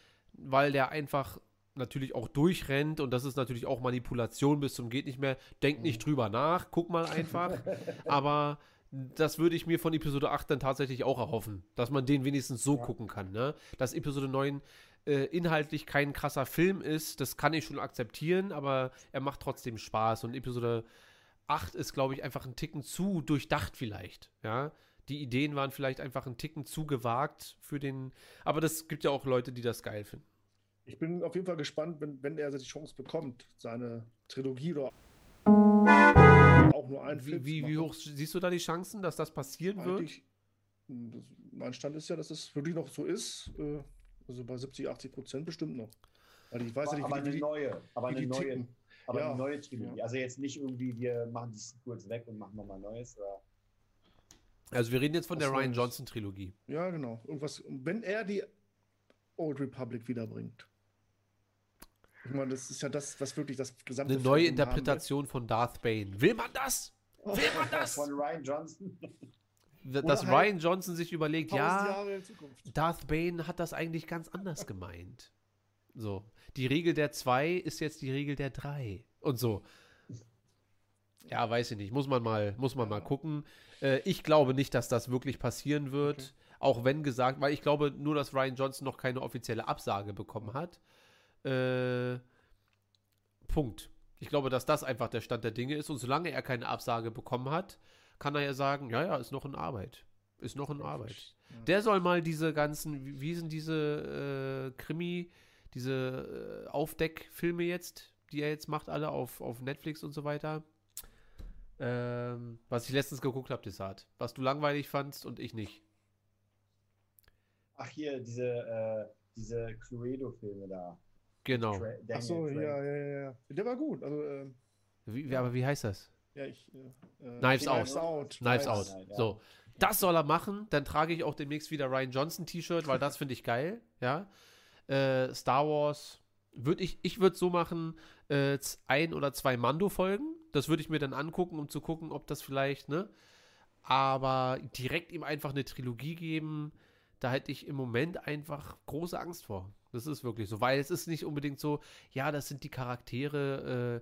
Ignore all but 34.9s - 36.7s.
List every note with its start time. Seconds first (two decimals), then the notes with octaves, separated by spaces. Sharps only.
35.46 G#3 A3
35.86 D4 F4 B4
36.16 F2 C#3 F3 G#4 A4 B4 G5
36.56 C3 D#3